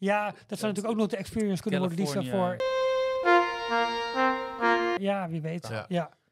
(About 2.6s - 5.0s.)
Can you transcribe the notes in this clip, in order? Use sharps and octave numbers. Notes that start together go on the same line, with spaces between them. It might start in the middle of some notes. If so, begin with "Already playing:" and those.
Already playing: C5
F4 A#4
A#3
C4
A#3 F4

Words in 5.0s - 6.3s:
Ja, wie weet. Ja. Ja.